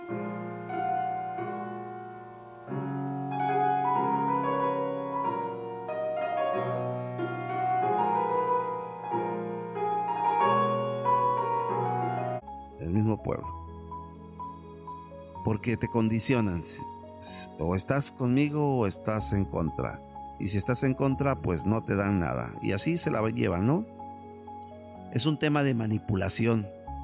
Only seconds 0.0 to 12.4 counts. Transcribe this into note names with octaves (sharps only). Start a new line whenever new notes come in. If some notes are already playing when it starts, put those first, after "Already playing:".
Already playing: F4
A#2 F3 G#3
F#5
F4 F5
A#2 G#3 F#4 F#5
C#3 F#3
G#5
F#5
G#4 G#5
B5
C#3 F3 G#3 A#4 A#5
A#4 A#5
B4 B5
C#5 C#6
B4 B5
B5
A#2 F#3 A#4 A#5
D#5
F5
D#5
C#5
B2 F#3 D#5
F4 F5
F#4 F#5
A#2 F3 G#3 G#4 G#5
A#4 A#5
B4 B5
B4 B5
B4 B5
G#5
A#2 F3 G#3 A#4 A#5
G#4 G#5
A#5
G#5
A#4 A#5
B2 G#3 C#5 C#6
B4 B5
A#4 A#5
A#5
B2 F#3 G#4 G#5
F#4 F#5
F4 F5
D#5